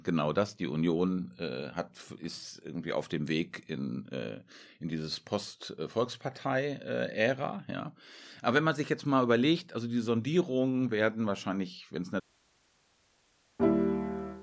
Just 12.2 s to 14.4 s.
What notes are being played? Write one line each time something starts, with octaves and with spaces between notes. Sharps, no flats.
D#2 G3 E4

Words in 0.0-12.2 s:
Genau das, die Union äh, hat, ist irgendwie auf dem Weg in, äh, in dieses Post-Volkspartei-Ära, ja. Aber wenn man sich jetzt mal überlegt, also die Sondierungen werden wahrscheinlich, wenn es eine